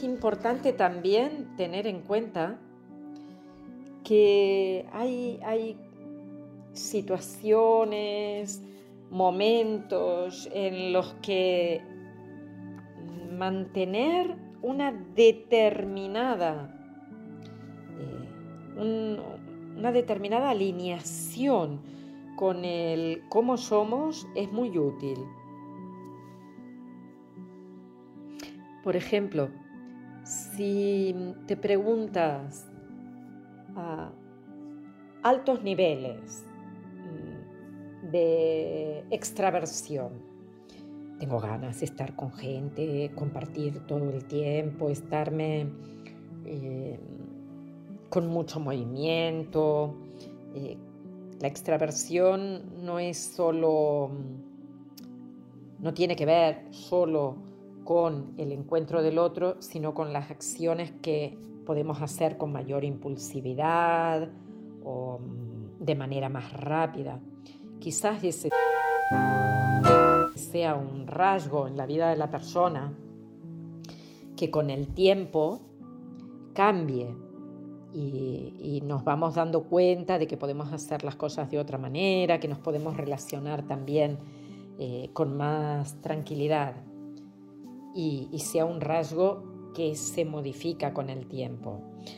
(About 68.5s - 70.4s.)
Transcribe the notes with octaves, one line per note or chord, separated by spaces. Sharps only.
A#4 B4 G5
G#2 C3
D#2 G#3 B3 F4 B4 F5 E6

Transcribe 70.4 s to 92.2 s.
sea un rasgo en la vida de la persona que con el tiempo cambie y, nos vamos dando cuenta de que podemos hacer las cosas de otra manera, que nos podemos relacionar también eh, con más tranquilidad y, sea un rasgo que se modifica con el tiempo.